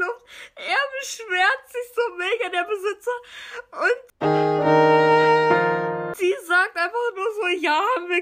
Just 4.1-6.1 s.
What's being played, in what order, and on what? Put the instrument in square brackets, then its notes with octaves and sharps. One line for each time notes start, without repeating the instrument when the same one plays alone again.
[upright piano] D#3 D#4 [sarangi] G#4
[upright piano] D4
[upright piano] D#3 D#4 [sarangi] A#4
[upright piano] F3 F4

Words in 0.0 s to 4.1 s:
Luft. Er beschwert sich so mega, der Besitzer. Und